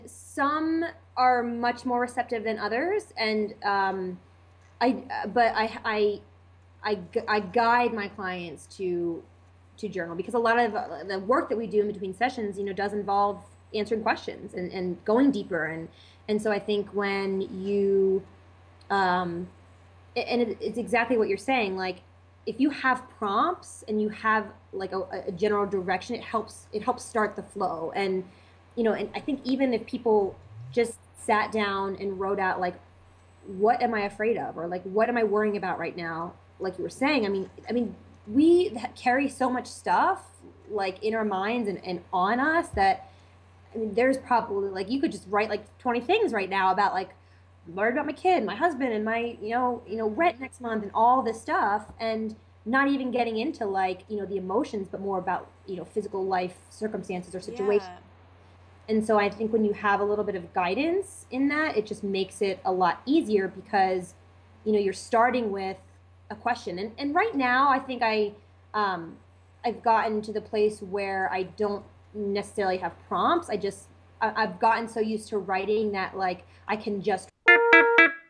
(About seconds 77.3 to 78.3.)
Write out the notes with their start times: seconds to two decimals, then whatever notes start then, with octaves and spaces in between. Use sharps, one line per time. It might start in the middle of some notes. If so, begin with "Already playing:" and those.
77.48 F4 A#4
77.73 E4
77.98 E4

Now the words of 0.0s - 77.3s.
some are much more receptive than others, and um, I but I I I, I guide my clients to to journal because a lot of uh, the work that we do in between sessions, you know, does involve answering questions and, and going deeper, and and so I think when you um, and it, it's exactly what you're saying, like if you have prompts and you have like a, a general direction it helps it helps start the flow. And you know and i think even if people just sat down and wrote out like what am i afraid of? Or like what am i worrying about right now? Like you were saying i mean i mean we carry so much stuff like in our minds and, and on us that i mean there's probably like you could just write like 20 things right now about like worried about my kid, my husband, and my you know you know rent next month and all this stuff, and not even getting into like you know the emotions, but more about you know physical life circumstances or situations. Yeah. And so I think when you have a little bit of guidance in that, it just makes it a lot easier because you know you're starting with a question. And and right now I think I um, I've gotten to the place where I don't necessarily have prompts. I just I- I've gotten so used to writing that like I can just